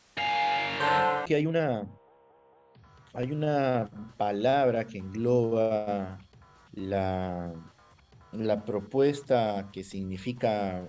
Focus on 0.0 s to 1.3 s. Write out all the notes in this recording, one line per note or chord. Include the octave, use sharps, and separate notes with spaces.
F#2 F5 G#5
D3 C5 A5 C6 G6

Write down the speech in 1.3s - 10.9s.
que hay una, hay una palabra que engloba la, la propuesta que significa